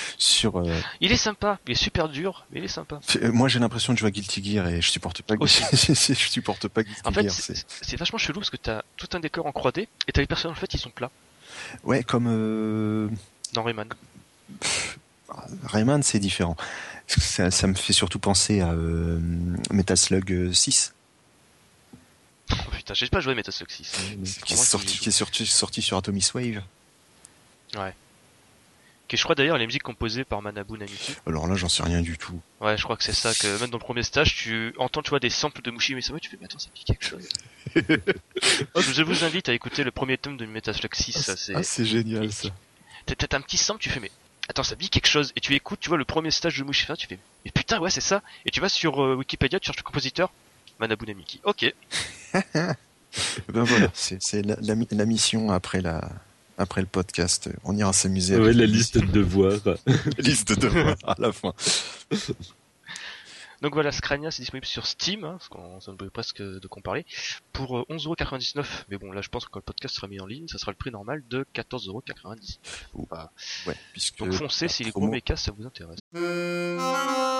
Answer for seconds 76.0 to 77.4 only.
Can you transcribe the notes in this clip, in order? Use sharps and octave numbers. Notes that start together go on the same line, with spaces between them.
F3
C4
C#4
C4